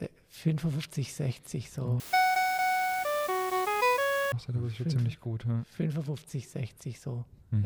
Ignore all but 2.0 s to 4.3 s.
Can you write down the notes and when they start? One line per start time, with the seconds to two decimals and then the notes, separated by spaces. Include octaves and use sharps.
2.13 F#5
2.36 F#5
2.59 F#5
3.05 D5
3.28 F#4
3.51 F#4
3.67 G#4
3.82 B4
3.98 C#5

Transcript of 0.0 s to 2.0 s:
55, 60 so.